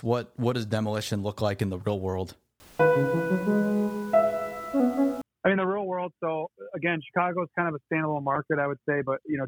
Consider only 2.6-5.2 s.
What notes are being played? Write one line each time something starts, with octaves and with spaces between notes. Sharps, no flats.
D#3 B4
C#3
E3
F#3
G#3
E5
C#4
B3
C#4